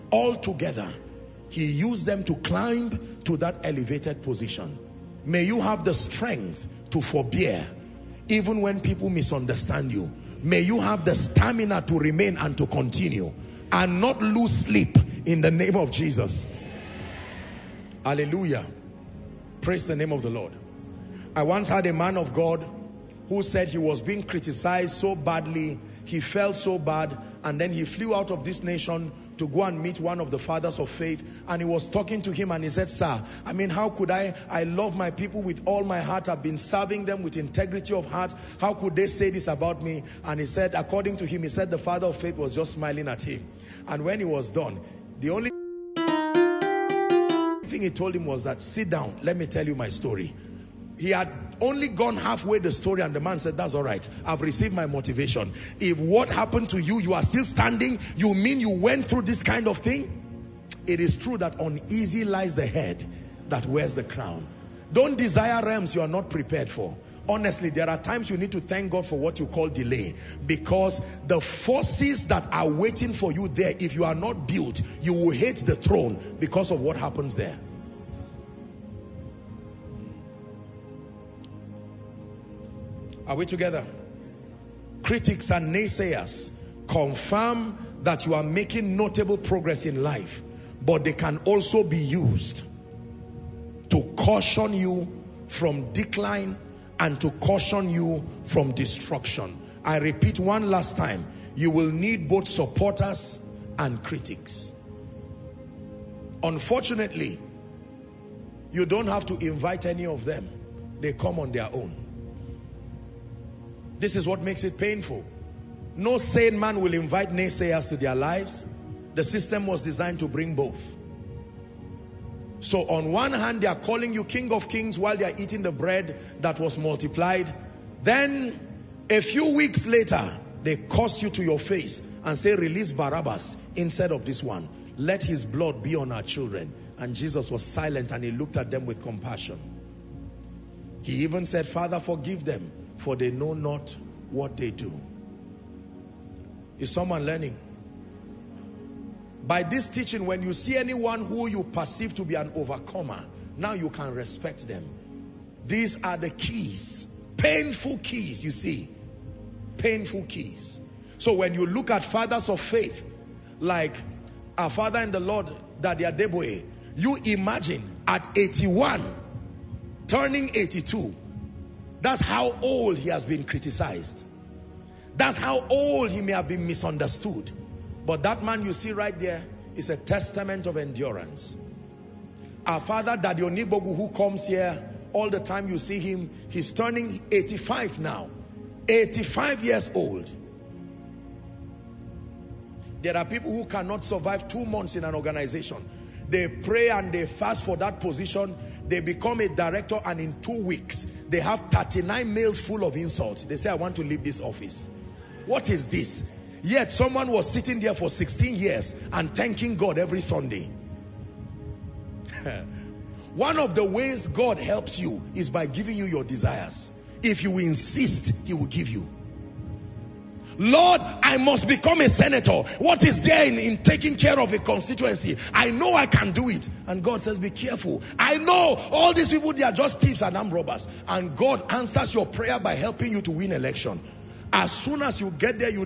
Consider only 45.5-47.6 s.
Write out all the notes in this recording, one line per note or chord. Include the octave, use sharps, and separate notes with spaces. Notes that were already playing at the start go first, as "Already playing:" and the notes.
Already playing: F4
E4
D#4
F4
G4
G4
F4
E4